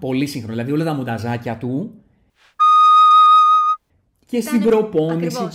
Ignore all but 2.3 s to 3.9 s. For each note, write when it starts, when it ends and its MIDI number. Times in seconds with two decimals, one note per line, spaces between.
2.60 3.72 87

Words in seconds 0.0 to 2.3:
Πολύ σύγχρονο. Δηλαδή όλα τα μονταζάκια του